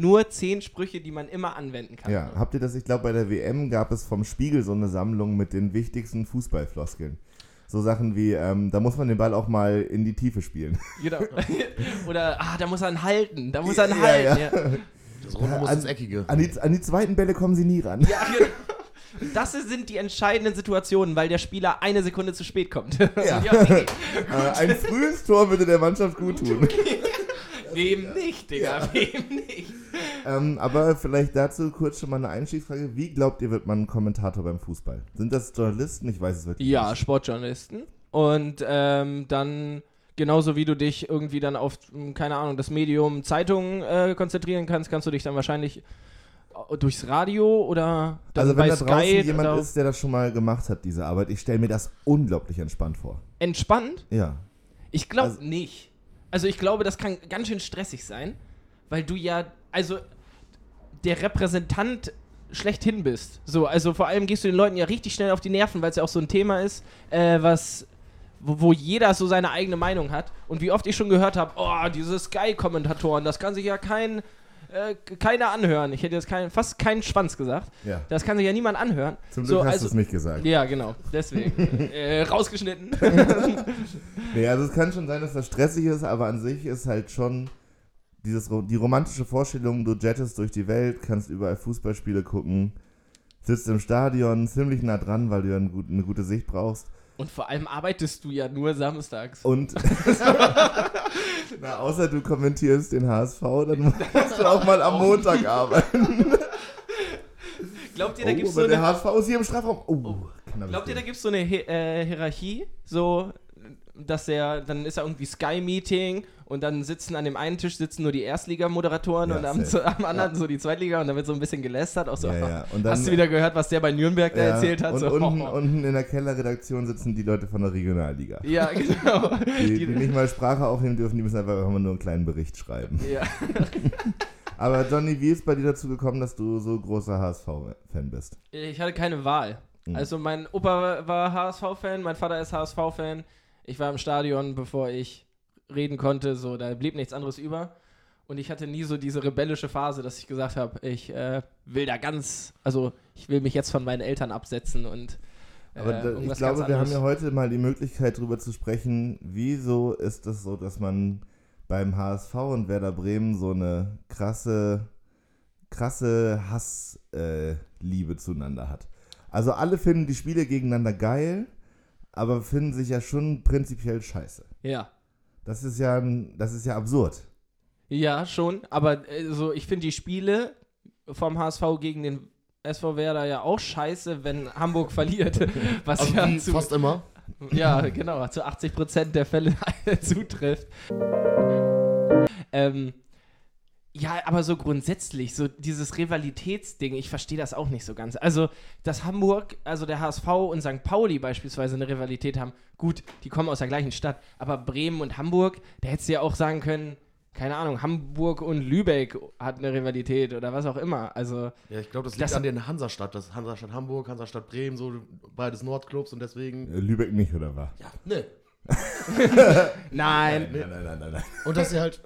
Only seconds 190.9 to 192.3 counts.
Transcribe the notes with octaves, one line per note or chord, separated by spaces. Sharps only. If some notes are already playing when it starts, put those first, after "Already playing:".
Already playing: A#2 G3 A#4 D5
A#4 D5
C5 D#5
A#4 D5
C3 G3 C5 D#5
C3 D#3 A#4 D5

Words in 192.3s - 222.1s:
Ähm, Ja, aber so grundsätzlich, so dieses Rivalitätsding, ich verstehe das auch nicht so ganz. Also, dass Hamburg, also der HSV und St. Pauli beispielsweise eine Rivalität haben, gut, die kommen aus der gleichen Stadt, aber Bremen und Hamburg, da hättest du ja auch sagen können, keine Ahnung, Hamburg und Lübeck hat eine Rivalität oder was auch immer. Also, Ja, ich glaube, das liegt Das- an den Hansastadt. Das ist Hansastadt Hamburg, Hansastadt Bremen, so beides Nordclubs und deswegen. Äh, Lübeck nicht, oder was? Ja, ne. nein. Nein, nein, nein, nein, nein. Und dass sie halt